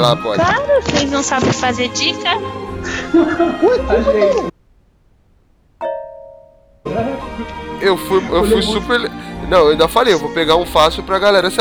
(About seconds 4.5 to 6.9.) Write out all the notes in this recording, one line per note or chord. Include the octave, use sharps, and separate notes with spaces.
C#5 D#5 E5 A#5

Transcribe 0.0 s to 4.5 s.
lá, pode. Claro, vocês não sabem fazer dica? Gente,